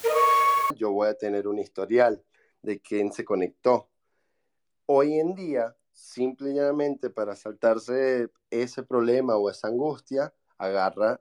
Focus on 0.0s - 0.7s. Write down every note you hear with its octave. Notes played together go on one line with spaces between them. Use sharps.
A#4
D#5
C#6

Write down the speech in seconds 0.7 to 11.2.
yo voy a tener un historial de quién se conectó. Hoy en día, simplemente para saltarse ese problema o esa angustia, agarra